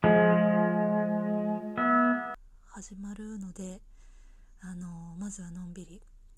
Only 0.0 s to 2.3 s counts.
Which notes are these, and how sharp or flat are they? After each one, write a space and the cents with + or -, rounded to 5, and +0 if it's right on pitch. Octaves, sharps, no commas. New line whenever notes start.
F3 +10 G#3 +20
B3 -25 E5 -25